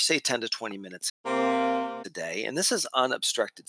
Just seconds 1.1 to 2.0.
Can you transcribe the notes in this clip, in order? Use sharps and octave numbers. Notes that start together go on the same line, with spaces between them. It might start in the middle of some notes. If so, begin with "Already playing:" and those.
C3 A#3